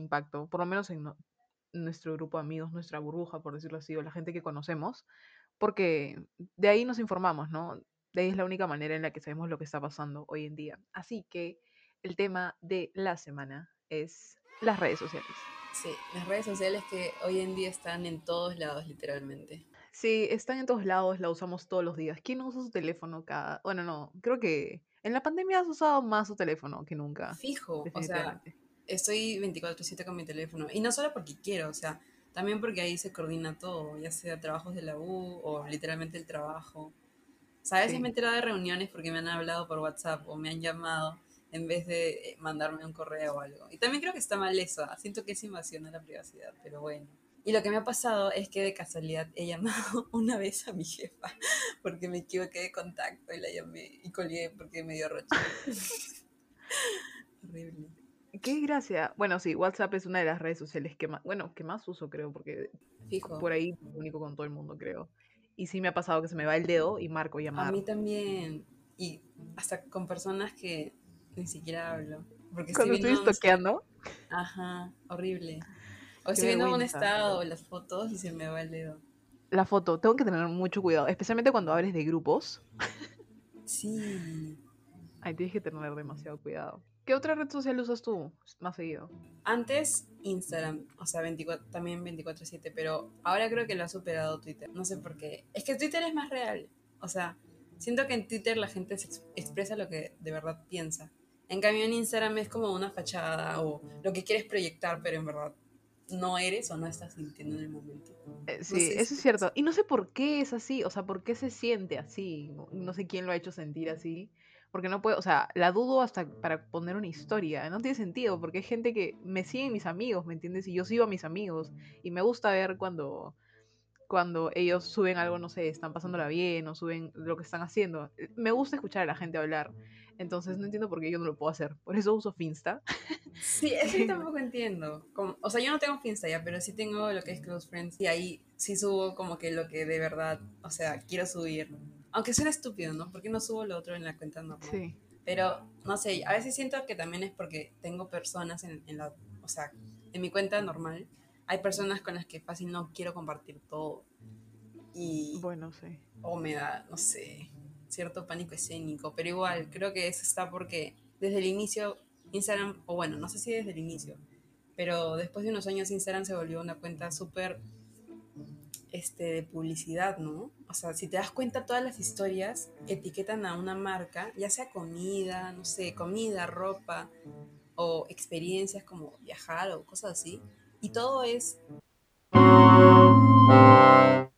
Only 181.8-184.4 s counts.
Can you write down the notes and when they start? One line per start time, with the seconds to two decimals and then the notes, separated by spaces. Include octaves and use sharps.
182.35 A2 F#3 C4 C#4 C6
183.48 G2 C3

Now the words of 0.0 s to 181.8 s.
impacto, por lo menos en no- nuestro grupo de amigos, nuestra burbuja, por decirlo así, o la gente que conocemos, porque de ahí nos informamos, ¿no? De ahí es la única manera en la que sabemos lo que está pasando hoy en día. Así que el tema de la semana es las redes sociales. Sí, las redes sociales que hoy en día están en todos lados, literalmente. Sí, están en todos lados, la usamos todos los días. ¿Quién no usa su teléfono cada...? Bueno, no, creo que en la pandemia has usado más su teléfono que nunca. Fijo, o sea, estoy 24/7 con mi teléfono. Y no solo porque quiero, o sea, también porque ahí se coordina todo, ya sea trabajos de la U o literalmente el trabajo. O sea, a veces Sí. me he enterado de reuniones porque me han hablado por WhatsApp o me han llamado en vez de eh, mandarme un correo o algo. Y también creo que está mal eso, ah, siento que es invasión a la privacidad, pero bueno. Y lo que me ha pasado es que de casualidad he llamado una vez a mi jefa porque me equivoqué de contacto y la llamé y colgué porque me dio roche. Horrible. Qué gracia. Bueno, sí, WhatsApp es una de las redes sociales que más, bueno, que más uso, creo, porque Fijo. por ahí único con todo el mundo, creo. Y sí me ha pasado que se me va el dedo y marco A llamar. mí también. Y hasta con personas que ni siquiera hablo. Porque Cuando estoy estoy toqueando, Ajá, horrible. O estoy viendo un estado las fotos y se me va el dedo. la foto, tengo que tener mucho cuidado, especialmente cuando abres de grupos. Sí. Ahí tienes que tener demasiado cuidado. ¿Qué otra red social usas tú más seguido? Antes Instagram, o sea, 24, también 24/7, pero ahora creo que lo ha superado Twitter. No sé por qué. Es que Twitter es más real. O sea, siento que en Twitter la gente se expresa lo que de verdad piensa. En cambio en Instagram es como una fachada o lo que quieres proyectar, pero en verdad no eres o no estás sintiendo en el momento. Eh, sí, sé eso si- es cierto. Y no sé por qué es así, o sea, por qué se siente así. No, no sé quién lo ha hecho sentir así. Porque no puedo, o sea, la dudo hasta para poner una historia. No tiene sentido, porque hay gente que me siguen mis amigos, ¿me entiendes? Y yo sigo a mis amigos. Y me gusta ver cuando, cuando ellos suben algo, no sé, están pasándola bien o suben lo que están haciendo. Me gusta escuchar a la gente hablar. Entonces no entiendo por qué yo no lo puedo hacer. Por eso uso Finsta. Sí, eso yo tampoco entiendo. Como- o sea, yo no tengo Finsta ya, pero sí tengo lo que es Close Friends y ahí sí subo como que lo que de verdad, o sea, quiero subir. Aunque suena estúpido, ¿no? Porque no subo lo otro en la cuenta normal. Sí. Pero, no sé, a veces siento que también es porque tengo personas en, en la, o sea, en mi cuenta normal, hay personas con las que fácil no quiero compartir todo. Y, Bueno, sí. o me da, no sé, cierto pánico escénico, pero igual, creo que eso está porque desde el inicio Instagram, o bueno, no sé si desde el inicio, pero después de unos años Instagram se volvió una cuenta súper este, de publicidad, ¿no? O sea, si te das cuenta, todas las historias etiquetan a una marca, ya sea comida, no sé, comida, ropa, o experiencias como viajar o cosas así, y todo es